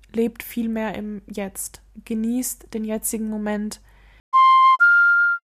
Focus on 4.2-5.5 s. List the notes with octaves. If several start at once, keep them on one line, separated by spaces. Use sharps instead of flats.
C6
F6